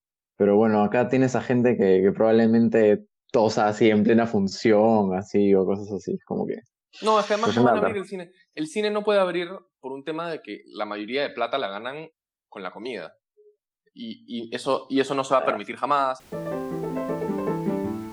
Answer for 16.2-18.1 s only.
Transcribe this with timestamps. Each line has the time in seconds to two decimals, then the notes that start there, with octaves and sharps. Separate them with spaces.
16.32 E3 A4 D5
16.46 D5
16.51 C4 G4 C5
16.71 E3 G4
16.83 A4
16.90 C4
16.95 C5 E5
17.08 E3 A4 D5
17.21 A4
17.28 G3 D4
17.38 C5
17.47 E3 A4
17.66 G3 D4
17.84 A2